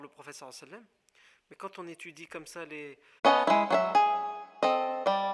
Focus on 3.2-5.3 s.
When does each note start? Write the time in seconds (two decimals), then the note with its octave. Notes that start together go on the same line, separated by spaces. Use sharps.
3.25 B3 C#4 D#5 F5 A5
3.47 G#3 E4
3.70 F#3 G#4 E5
3.95 G#4
4.63 C4 A4 D#5
5.06 G3 D5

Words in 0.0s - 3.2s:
le professeur sallam, mais quand on étudie comme ça les,